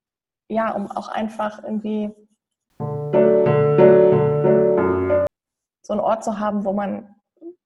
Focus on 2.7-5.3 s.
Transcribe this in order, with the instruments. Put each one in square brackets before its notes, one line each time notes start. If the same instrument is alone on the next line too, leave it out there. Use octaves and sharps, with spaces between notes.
[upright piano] D3
F#3 A3 D4
D3
F#3 A3 D4
D3
F#3 A3 D4
F#2
D4